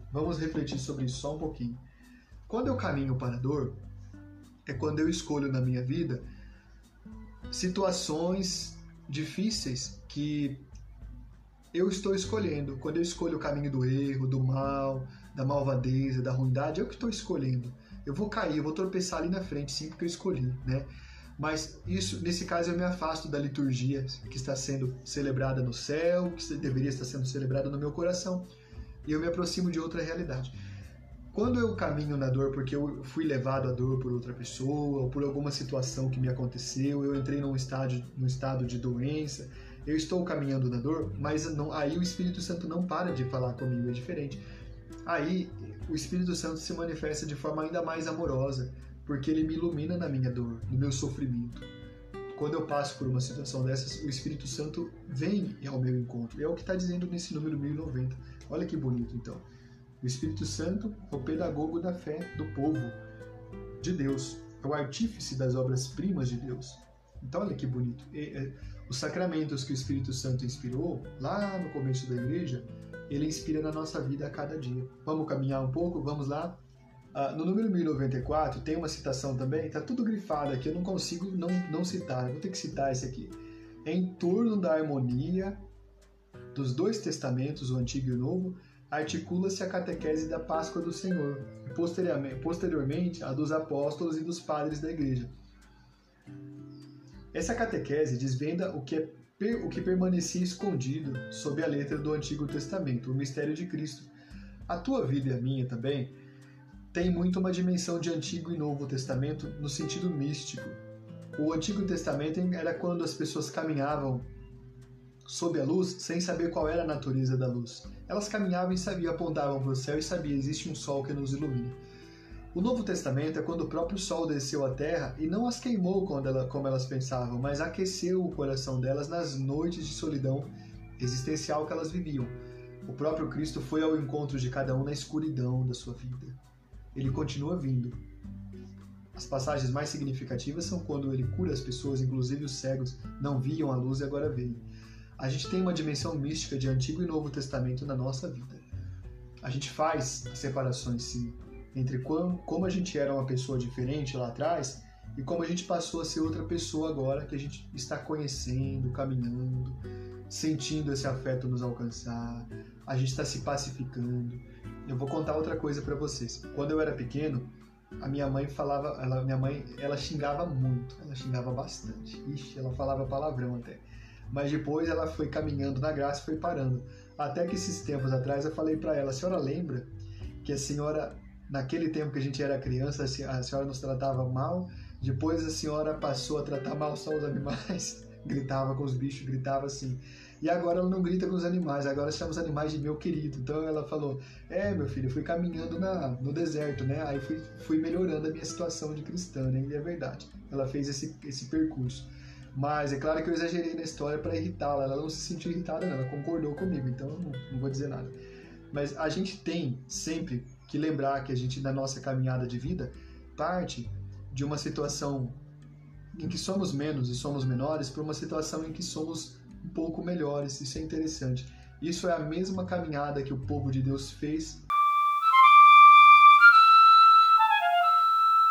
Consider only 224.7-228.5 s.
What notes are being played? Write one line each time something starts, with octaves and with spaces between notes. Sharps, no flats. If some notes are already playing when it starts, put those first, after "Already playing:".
Already playing: D6
E6
C6
D6
F6
E6
A5
G#5
F5
F5
E6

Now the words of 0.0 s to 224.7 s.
Vamos refletir sobre isso só um pouquinho. Quando eu caminho para a dor, é quando eu escolho na minha vida situações difíceis que eu estou escolhendo. Quando eu escolho o caminho do erro, do mal, da malvadeza, da ruindade, é eu que estou escolhendo. Eu vou cair, eu vou tropeçar ali na frente, sim, porque eu escolhi, né? Mas isso, nesse caso, eu me afasto da liturgia que está sendo celebrada no céu, que deveria estar sendo celebrada no meu coração, e eu me aproximo de outra realidade. Quando eu caminho na dor porque eu fui levado à dor por outra pessoa, ou por alguma situação que me aconteceu, eu entrei num estado, num estado de doença, eu estou caminhando na dor, mas não, aí o Espírito Santo não para de falar comigo, é diferente. Aí o Espírito Santo se manifesta de forma ainda mais amorosa, porque ele me ilumina na minha dor, no meu sofrimento. Quando eu passo por uma situação dessas, o Espírito Santo vem ao meu encontro. É o que está dizendo nesse número 1090. Olha que bonito, então. O Espírito Santo é o pedagogo da fé do povo de Deus, é o artífice das obras-primas de Deus. Então, olha que bonito. E, os sacramentos que o Espírito Santo inspirou lá no começo da igreja, ele inspira na nossa vida a cada dia. Vamos caminhar um pouco? Vamos lá? Ah, no número 1094 tem uma citação também, está tudo grifado aqui, eu não consigo não, não citar, vou ter que citar esse aqui. Em torno da harmonia dos dois testamentos, o Antigo e o Novo, articula-se a catequese da Páscoa do Senhor, e posteriormente, posteriormente a dos apóstolos e dos padres da Igreja. Essa catequese desvenda o que, é, o que permanecia escondido sob a letra do Antigo Testamento, o mistério de Cristo. A tua vida e a minha também tem muito uma dimensão de Antigo e Novo Testamento no sentido místico. O Antigo Testamento era quando as pessoas caminhavam sob a luz sem saber qual era a natureza da luz. Elas caminhavam e sabiam, apontavam para o céu e sabiam, existe um sol que nos ilumina. O Novo Testamento é quando o próprio sol desceu à terra e não as queimou como elas pensavam, mas aqueceu o coração delas nas noites de solidão existencial que elas viviam. O próprio Cristo foi ao encontro de cada um na escuridão da sua vida. Ele continua vindo. As passagens mais significativas são quando ele cura as pessoas, inclusive os cegos, não viam a luz e agora veem. A gente tem uma dimensão mística de Antigo e Novo Testamento na nossa vida. A gente faz as separações, sim, entre como a gente era uma pessoa diferente lá atrás e como a gente passou a ser outra pessoa agora que a gente está conhecendo, caminhando, sentindo esse afeto nos alcançar, a gente está se pacificando. Eu vou contar outra coisa para vocês. Quando eu era pequeno, a minha mãe falava, ela, minha mãe, ela xingava muito, ela xingava bastante. Ixi, ela falava palavrão até. Mas depois ela foi caminhando na graça e foi parando. Até que esses tempos atrás eu falei para ela: a senhora lembra que a senhora naquele tempo que a gente era criança, a senhora nos tratava mal, depois a senhora passou a tratar mal só os animais, gritava com os bichos, gritava assim. E agora ela não grita com os animais, agora chama os animais de meu querido. Então ela falou: É, meu filho, eu fui caminhando na, no deserto, né? Aí fui, fui melhorando a minha situação de cristã, né? E é verdade, ela fez esse, esse percurso. Mas é claro que eu exagerei na história para irritá-la. Ela não se sentiu irritada, não. Ela concordou comigo, então não, não vou dizer nada. Mas a gente tem sempre que lembrar que a gente, na nossa caminhada de vida, parte de uma situação em que somos menos e somos menores para uma situação em que somos um pouco melhores. Isso é interessante. Isso é a mesma caminhada que o povo de Deus fez,